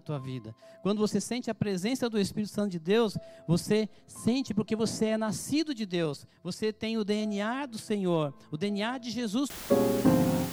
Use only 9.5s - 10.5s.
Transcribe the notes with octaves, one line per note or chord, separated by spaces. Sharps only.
B2 G3 G#3 C#4 F4
D2 G#2 B2 D#3 F3 C4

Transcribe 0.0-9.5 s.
tua vida. Quando você sente a presença do Espírito Santo de Deus, você sente porque você é nascido de Deus. Você tem o DNA do Senhor, o DNA de Jesus